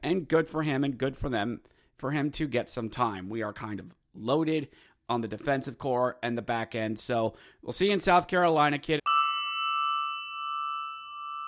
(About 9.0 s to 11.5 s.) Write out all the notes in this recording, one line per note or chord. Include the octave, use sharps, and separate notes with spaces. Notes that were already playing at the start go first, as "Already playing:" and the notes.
D6 E6